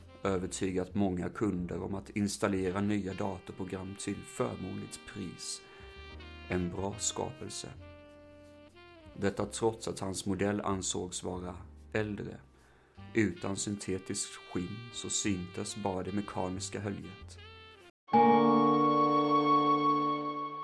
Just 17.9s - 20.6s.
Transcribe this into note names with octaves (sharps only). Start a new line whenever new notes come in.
D3 A#3 G#5 C#6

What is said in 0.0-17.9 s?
övertygat många kunder om att installera nya datorprogram till förmånligt pris. En bra skapelse. Detta trots att hans modell ansågs vara äldre. Utan syntetiskt skinn så syntes bara det mekaniska höljet.